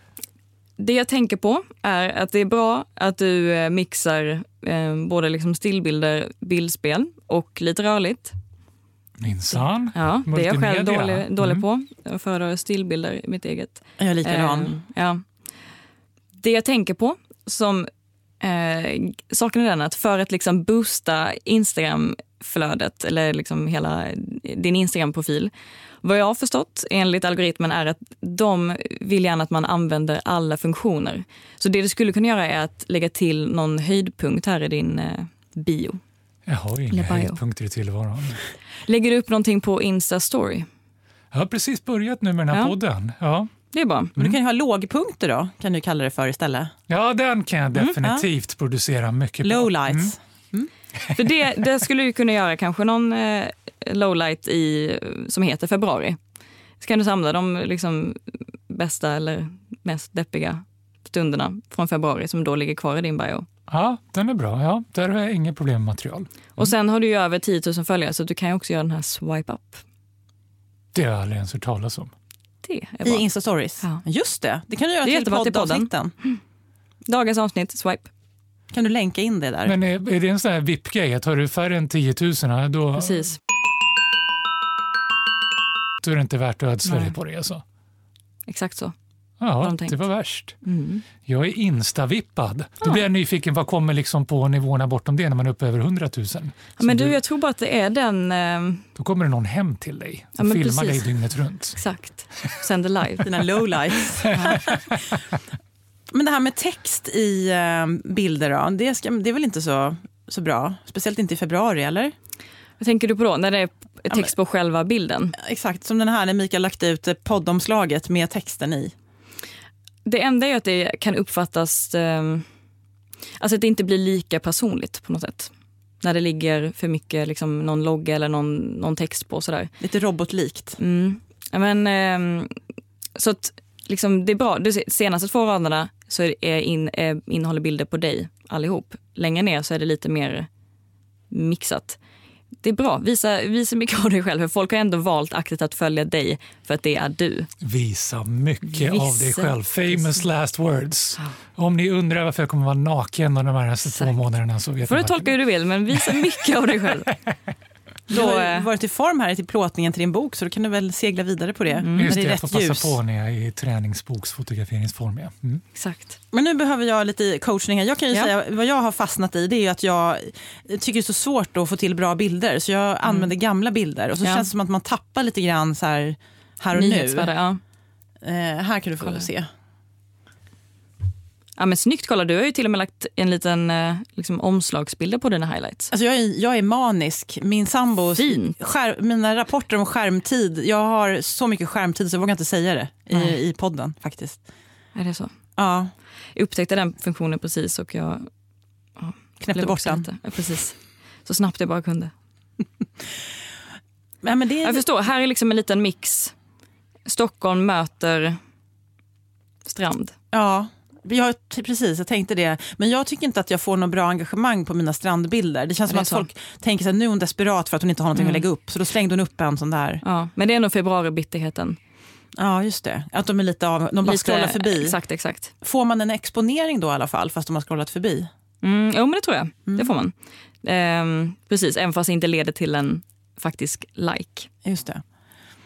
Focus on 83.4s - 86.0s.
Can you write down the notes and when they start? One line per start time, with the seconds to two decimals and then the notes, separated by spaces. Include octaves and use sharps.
83.49 B5 D#7
83.64 B5 E7
83.81 B5 F7
83.97 G6 F7
84.13 G6 F#7
84.29 B5
84.45 E6
84.62 E6
84.78 E6
84.94 G6
85.10 C#6 F7
85.27 G6 F#7
85.42 G6 F#7
85.52 E7
85.58 C#6 F7
85.75 E6